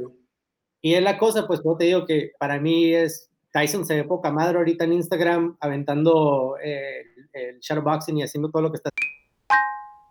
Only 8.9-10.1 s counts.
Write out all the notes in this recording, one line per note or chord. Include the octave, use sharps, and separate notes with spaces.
D7 D#7
G#5 C6 G6 A#6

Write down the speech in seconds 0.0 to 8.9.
Y es la cosa, pues yo te digo que para mí es Tyson se ve poca madre ahorita en Instagram aventando eh, el shadowboxing y haciendo todo lo que está